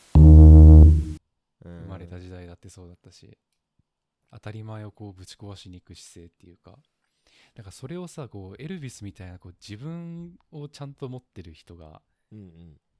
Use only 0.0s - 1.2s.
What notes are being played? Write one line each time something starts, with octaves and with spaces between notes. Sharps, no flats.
D#2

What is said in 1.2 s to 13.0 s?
生生まれた時代だってそうだったし、当たり前をこうぶち壊しに行く姿勢っていうかだからそれをさこうエルビスみたいなこう自分をちゃんと持ってる人がうんうん。